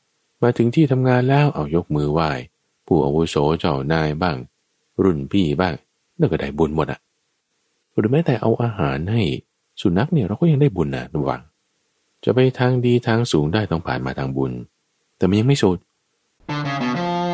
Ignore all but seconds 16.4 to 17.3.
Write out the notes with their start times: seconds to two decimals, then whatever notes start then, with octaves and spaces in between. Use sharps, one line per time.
16.49 D3
16.65 C#3
16.81 B2
16.96 F3